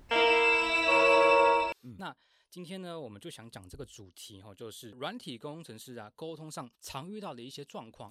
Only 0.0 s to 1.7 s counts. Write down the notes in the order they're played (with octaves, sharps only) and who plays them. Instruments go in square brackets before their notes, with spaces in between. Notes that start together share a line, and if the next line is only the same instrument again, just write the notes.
[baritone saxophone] A#3 [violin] E4 E7
[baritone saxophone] E3 [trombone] A#4 [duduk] C#5